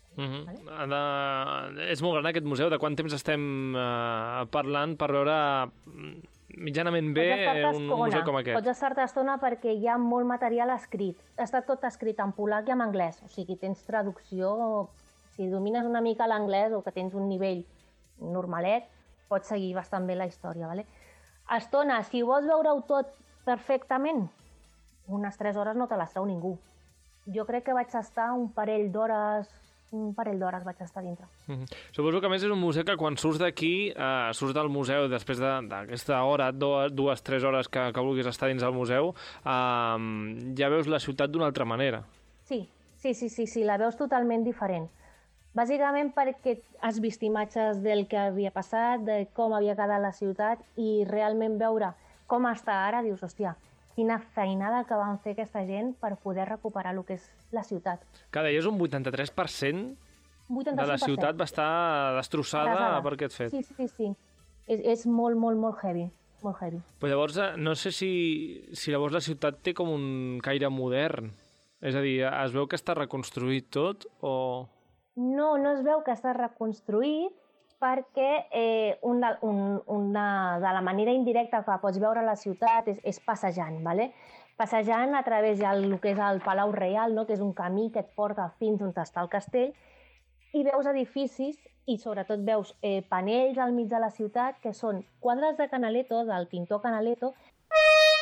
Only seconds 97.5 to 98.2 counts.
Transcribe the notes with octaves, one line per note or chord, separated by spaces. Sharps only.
D#5